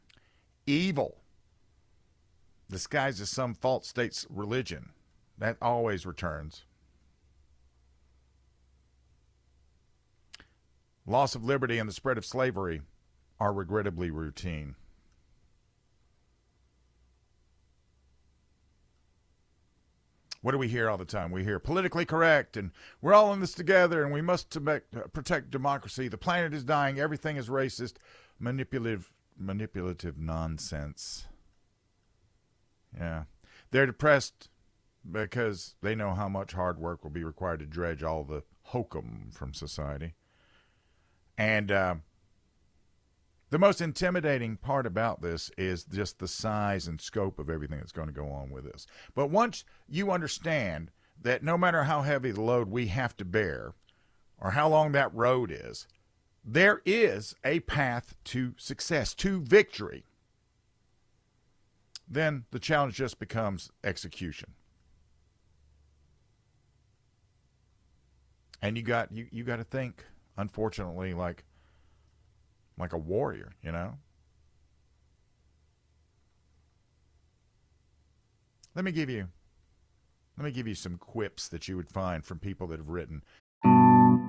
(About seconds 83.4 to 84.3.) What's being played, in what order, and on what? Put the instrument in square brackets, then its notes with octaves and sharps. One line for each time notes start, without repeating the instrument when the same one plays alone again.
[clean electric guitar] G2 B2 [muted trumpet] A5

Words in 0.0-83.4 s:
Evil disguised as some false state's religion. That always returns. Loss of liberty and the spread of slavery are regrettably routine. What do we hear all the time? We hear politically correct, and we're all in this together, and we must uh, protect democracy. The planet is dying. Everything is racist, manipulative, manipulative nonsense. Yeah. They're depressed because they know how much hard work will be required to dredge all the hokum from society. And uh, the most intimidating part about this is just the size and scope of everything that's going to go on with this. But once you understand that no matter how heavy the load we have to bear or how long that road is, there is a path to success, to victory then the challenge just becomes execution. And you got you, you got to think, unfortunately, like like a warrior, you know. Let me give you let me give you some quips that you would find from people that have written